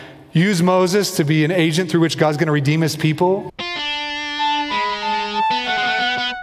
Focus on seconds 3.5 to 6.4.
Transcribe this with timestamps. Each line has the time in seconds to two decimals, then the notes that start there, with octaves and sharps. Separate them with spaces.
3.60 F4
3.76 D4
4.39 A5
4.71 G#3 B5
5.03 A5
5.35 A5
5.51 B3
5.66 A3 F#5
5.77 G#3
5.83 B3
5.87 A3
5.98 B3
6.18 B3